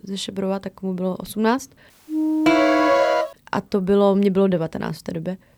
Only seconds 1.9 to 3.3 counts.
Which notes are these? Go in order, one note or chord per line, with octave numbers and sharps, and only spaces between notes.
D#4
E4 B4 C#5 F5
D#5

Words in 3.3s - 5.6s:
a to bylo, mě bylo 19 v té době